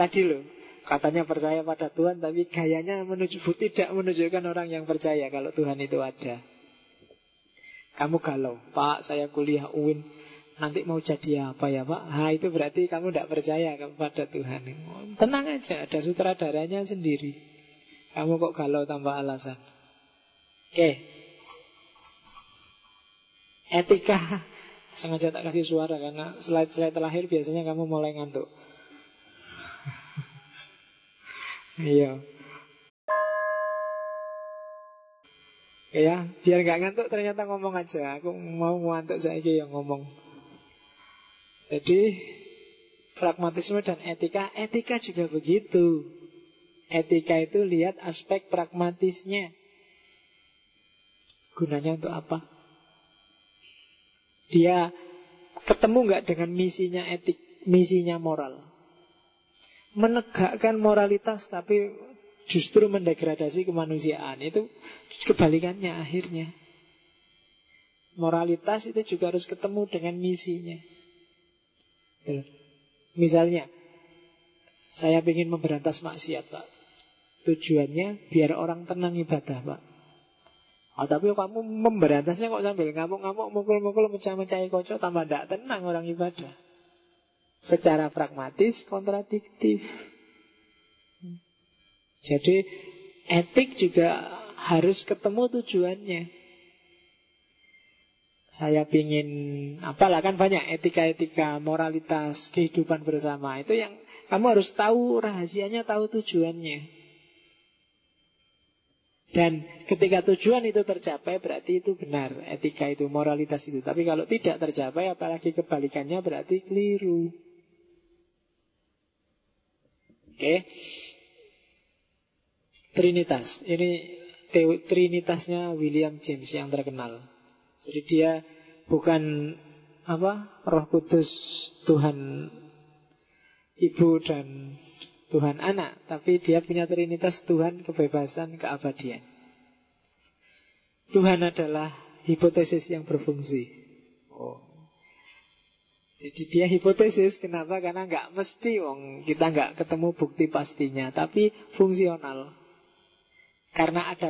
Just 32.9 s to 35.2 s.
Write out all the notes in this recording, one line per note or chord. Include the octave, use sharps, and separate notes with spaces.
D#5 C6 G#6